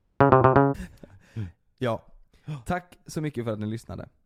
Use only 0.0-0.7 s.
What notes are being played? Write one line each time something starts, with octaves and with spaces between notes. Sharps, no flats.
C#3
C3
C3
C#3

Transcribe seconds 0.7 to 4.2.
Ja, tack så mycket för att ni lyssnade